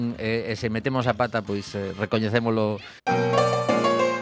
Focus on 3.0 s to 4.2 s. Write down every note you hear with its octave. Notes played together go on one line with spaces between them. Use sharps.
B2 F#3 A#3 C#4 G5
C#5
D5
D5
A#2 F3 G#3 C#4 D5
C#5
C5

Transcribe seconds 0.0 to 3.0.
eh, se metemos a pata, pois eh, recoñecémolo